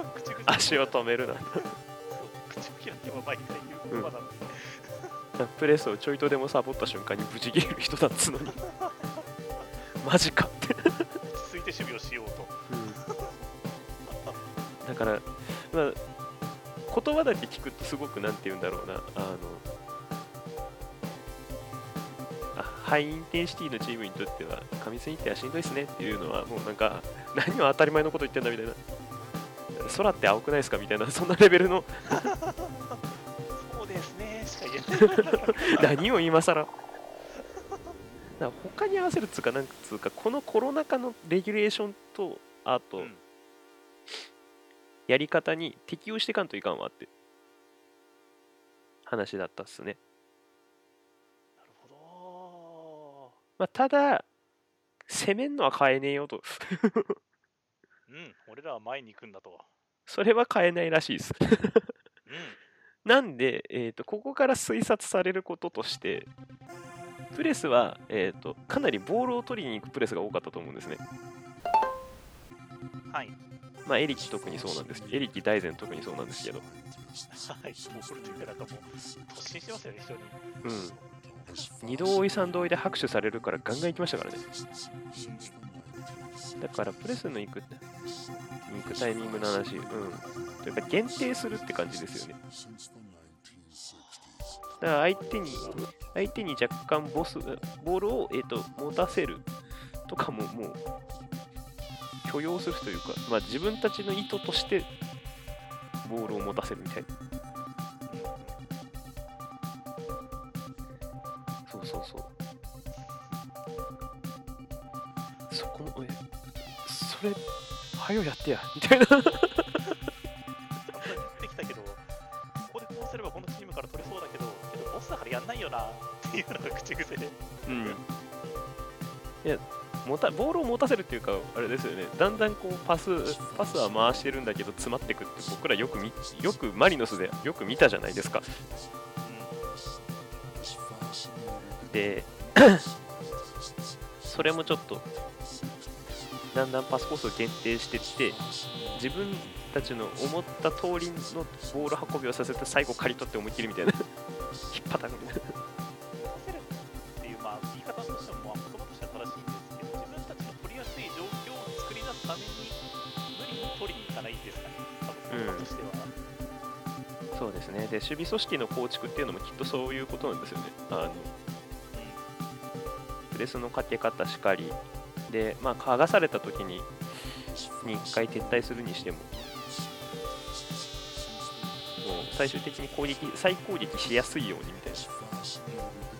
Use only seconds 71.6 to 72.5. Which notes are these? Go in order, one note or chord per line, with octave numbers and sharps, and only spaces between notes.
F5
A5
C5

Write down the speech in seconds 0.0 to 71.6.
足を止めるなそう口を開けば毎回言う言葉なんで。プレスをちょいとでもサボった瞬間にブチ切れる人だっつうのにマジかって、落ち着いて守備をしようと。だから、まあ、言葉だけ聞くとすごくなんて言うんだろうなあのあハイインテンシティのチームにとっては過密日程はしんどいですねっていうのはもうなんか何を当たり前のこと言ってんだみたいな空って青くないですかみたいなそんなレベルのそうですね。しか言えない。何を今更他に合わせるっつうかなんつうかこのコロナ禍のレギュレーションとあとうんやり方に適応していかんといかんわって話だったっすね、なるほまあ、ただ攻めんのは変えねえよとど。うん。俺らは前に行くんだと。それは変えないらしいですうん。なんで、えー、とここから推察されることとしてプレスは、えー、とかなりボールを取りに行くプレスが多かったと思うんですね